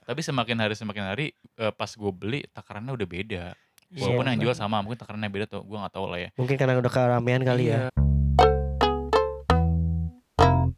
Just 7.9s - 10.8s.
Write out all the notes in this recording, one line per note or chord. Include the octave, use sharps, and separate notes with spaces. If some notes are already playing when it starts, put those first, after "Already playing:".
C#2
A4 C5 F#5
B3 G#4
A4 C5
E2 B3
F1 C3 D#3 A#3 E4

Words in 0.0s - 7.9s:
tapi semakin hari semakin hari eh, pas gue beli takarannya udah beda Iya, walaupun yang bener. jual sama mungkin takarannya beda tuh gue nggak tahu lah ya Mungkin karena udah keramaian kali ya.